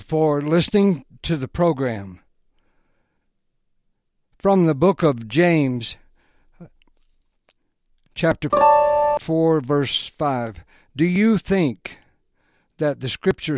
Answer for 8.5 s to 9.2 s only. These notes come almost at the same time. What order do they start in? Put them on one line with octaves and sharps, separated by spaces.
D5 C#5 A5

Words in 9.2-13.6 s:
4, verse 5. Do you think that the scripture